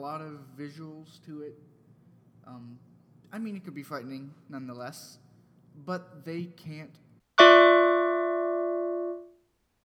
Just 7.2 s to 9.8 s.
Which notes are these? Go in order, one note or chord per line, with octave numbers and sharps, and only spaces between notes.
F4 D5 E5 C#6 D6 F#6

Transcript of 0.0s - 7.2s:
lot of visuals to it. Um, I mean, it could be frightening nonetheless, but they can't